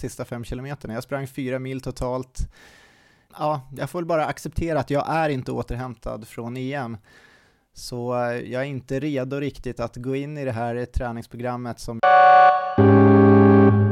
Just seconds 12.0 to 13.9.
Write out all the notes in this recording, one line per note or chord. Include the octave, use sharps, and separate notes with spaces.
C#5 D5 F#5
G#2 C#4 G4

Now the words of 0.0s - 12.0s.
sista fem kilometerna. Jag sprang fyra mil totalt. Ja, jag får väl bara acceptera att jag är inte återhämtad från EM. Så eh, jag är inte redo riktigt att gå in i det här träningsprogrammet som